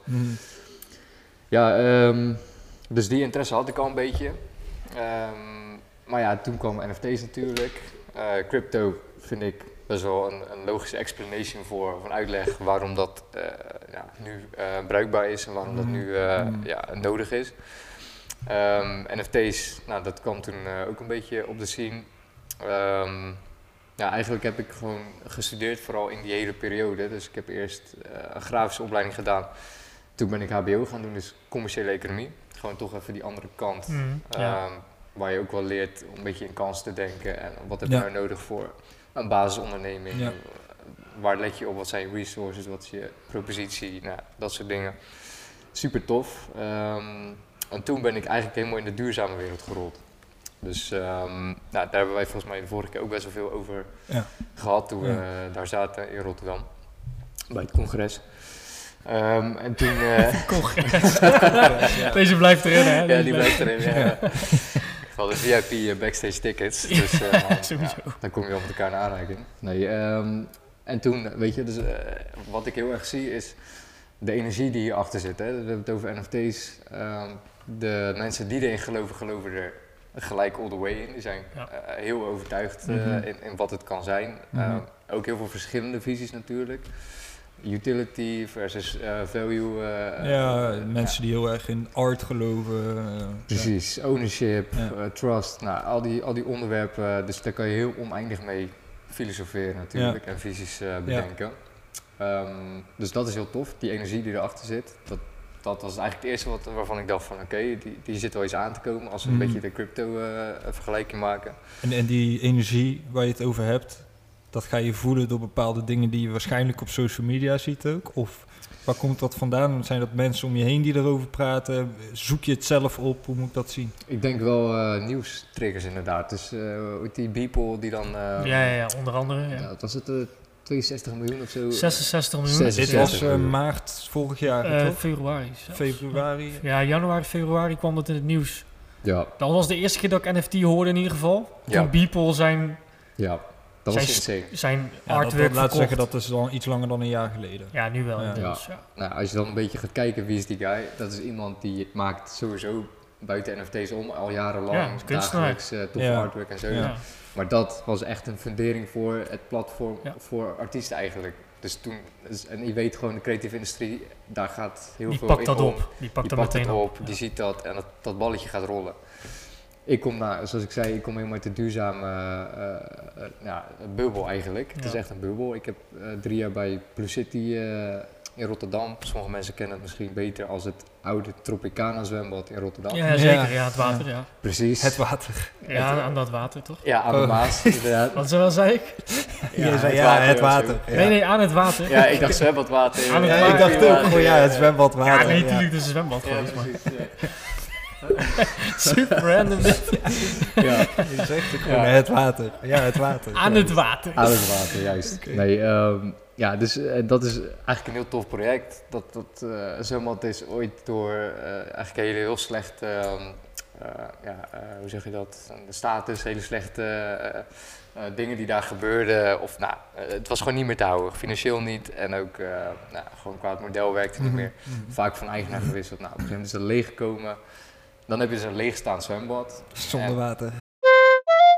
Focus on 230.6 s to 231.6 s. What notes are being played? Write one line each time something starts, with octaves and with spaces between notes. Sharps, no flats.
C5
E5
F5